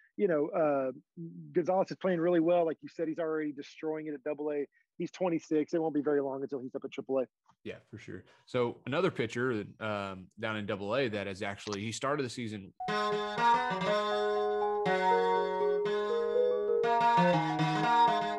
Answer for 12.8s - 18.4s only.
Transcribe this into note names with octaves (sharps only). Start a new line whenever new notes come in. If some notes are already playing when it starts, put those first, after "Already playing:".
Already playing: F#5
G#3
G#3
A#3
B3
F#3
F#3
G#3 D#5
F#5
F#5
G#5
F#3 F#5
A#4
G#4
G#4
G#3 G#4
A#4
B4
G#4
A#4
A#3 F5
A#3
F3
D#3 G#5
F#5
D#3
F#5
G#3
A#3 F#5
G#3 F5
G#3